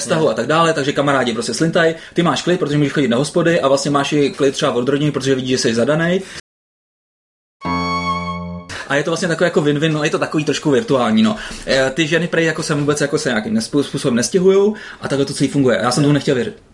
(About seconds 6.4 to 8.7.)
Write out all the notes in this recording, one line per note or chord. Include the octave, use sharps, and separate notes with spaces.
F2 C#6